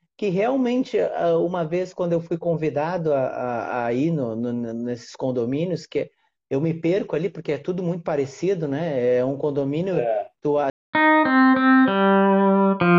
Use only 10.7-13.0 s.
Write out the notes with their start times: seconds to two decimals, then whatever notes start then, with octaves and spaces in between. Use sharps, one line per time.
10.95 D#4
11.25 C4
11.56 C4
11.88 G3
12.81 F3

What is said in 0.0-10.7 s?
que realmente, uma vez quando eu fui convidado a, a, a ir no, no, nesses condomínios, que eu me perco ali, porque é tudo muito parecido, né? É um condomínio, é. Tu,